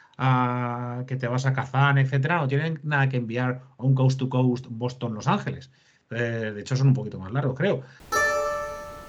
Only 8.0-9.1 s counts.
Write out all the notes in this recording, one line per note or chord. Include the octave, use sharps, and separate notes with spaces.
A4 D5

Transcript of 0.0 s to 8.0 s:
a que te vas a Kazán, etcétera, no tienen nada que enviar a un coast to coast Boston Los Ángeles. Eh, de hecho, son un poquito más largos, creo.